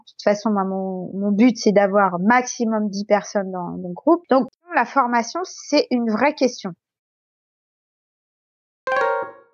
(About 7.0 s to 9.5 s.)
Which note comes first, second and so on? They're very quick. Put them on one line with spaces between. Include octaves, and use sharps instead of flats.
C5 G5 C#5 A#4